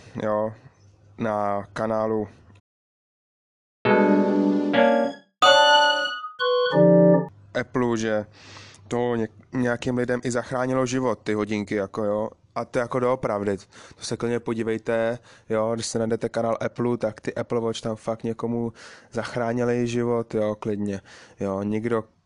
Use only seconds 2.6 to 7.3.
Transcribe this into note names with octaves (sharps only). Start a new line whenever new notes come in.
B2 G3 G#3 D4 A4
A#3 C#4 D4 G#6
D4 C#5 F#5 D#6 F#6
B4 C6 C#6 F#6
D3 F3 C#4 D#4 G4 D5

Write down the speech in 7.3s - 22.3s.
Apple, že to nějakým lidem i zachránilo život, ty hodinky, jako jo, a to jako doopravdy. To se klidně podívejte, jo, když se najdete kanál Apple, tak ty Apple Watch tam fakt někomu zachránili život, jo, klidně. Jo, někdo